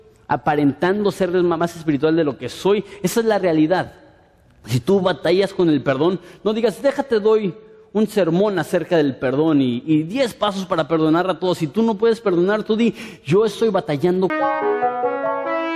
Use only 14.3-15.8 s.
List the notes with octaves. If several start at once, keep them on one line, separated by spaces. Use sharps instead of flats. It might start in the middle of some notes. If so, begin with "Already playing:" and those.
Already playing: D#4
C#5 G#5 C#6
B3 G#4
B4 F#5
C#4 B4
E5 A5 C#6
E4 C#5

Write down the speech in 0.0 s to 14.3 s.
aparentando ser más espiritual de lo que soy, esa es la realidad. Si tú batallas con el perdón, no digas, déjate doy un sermón acerca del perdón y, y diez pasos para perdonar a todos. Si tú no puedes perdonar, tú di, yo estoy batallando